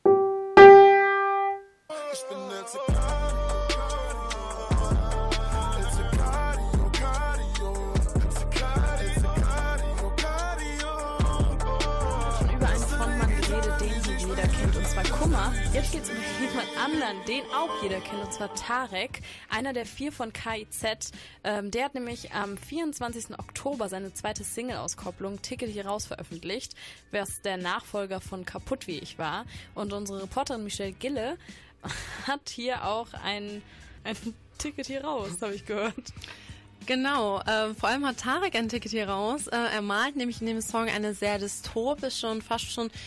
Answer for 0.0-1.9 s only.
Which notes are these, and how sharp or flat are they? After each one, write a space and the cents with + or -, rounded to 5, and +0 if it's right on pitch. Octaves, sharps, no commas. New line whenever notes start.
G4 -15
G4 +10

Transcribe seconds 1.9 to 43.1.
Ich bin El Sicario. Und zwar Kummer. Jetzt geht's um jemand anderen, den auch jeder kennt, und zwar Tarek, einer der vier von KIZ. Ähm, der hat nämlich am 24. Oktober seine zweite Single-Auskopplung Ticket hier raus veröffentlicht, was der Nachfolger von Kaputt wie ich war. Und unsere Reporterin Michelle Gille hat hier auch ein, ein Ticket hier raus, habe ich gehört. Genau, äh, vor allem hat Tarek ein Ticket hier raus. Äh, er malt nämlich in dem Song eine sehr dystopische und fast schon